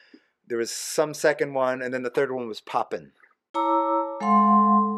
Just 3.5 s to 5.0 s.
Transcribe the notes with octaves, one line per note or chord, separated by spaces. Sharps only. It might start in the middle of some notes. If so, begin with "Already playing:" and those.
E4 C#5 A5 A#5 D6 E6
G#3 A4 F5 F#5 C6